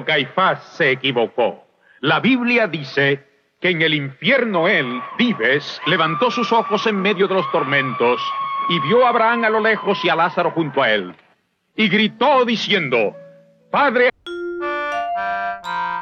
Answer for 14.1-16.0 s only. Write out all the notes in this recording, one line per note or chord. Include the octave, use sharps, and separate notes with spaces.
F4
D4
F5
G3
F3 A#5 B5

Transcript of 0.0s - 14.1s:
Caifás se equivocó. La Biblia dice que en el infierno él, Vives, levantó sus ojos en medio de los tormentos y vio a Abraham a lo lejos y a Lázaro junto a él. Y gritó diciendo, Padre